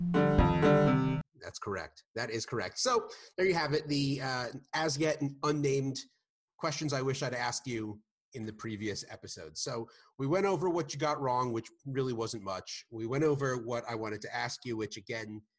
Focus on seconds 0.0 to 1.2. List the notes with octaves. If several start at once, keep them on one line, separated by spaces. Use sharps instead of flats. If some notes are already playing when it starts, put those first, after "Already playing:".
Already playing: F3
D3 G3
F2 D#3
D3 G3
C3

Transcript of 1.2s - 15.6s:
That's correct. That is correct. So there you have it. The uh, as yet unnamed questions I wish I'd asked you in the previous episode. So we went over what you got wrong, which really wasn't much. We went over what I wanted to ask you, which again,